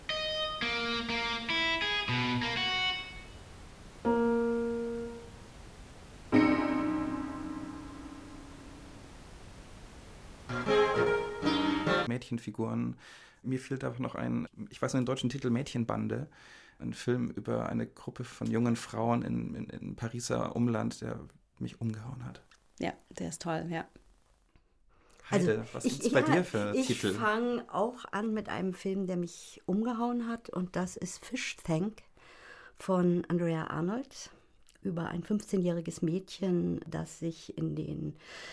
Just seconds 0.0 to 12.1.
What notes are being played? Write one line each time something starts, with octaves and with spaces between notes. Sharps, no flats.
D#5
A#3
A#3
E4
G#4
B2
A#3
F#4
A#3
A#1 F#2 C4 D#4 A#6 C#7
A#2
G#3 C4 G#4
F2 A2 A#4
A#4
F#2 A#3 D#4
F3 G3 A3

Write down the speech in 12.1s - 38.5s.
Mädchenfiguren. Mir fehlt auch noch ein, ich weiß noch den deutschen Titel Mädchenbande, ein Film über eine Gruppe von jungen Frauen in, in, in Pariser Umland, der mich umgehauen hat. Ja, der ist toll, ja. Heide, also, was ist bei ja, dir für ich Titel? Ich fange auch an mit einem Film, der mich umgehauen hat und das ist Fish Tank von Andrea Arnold über ein 15-jähriges Mädchen, das sich in den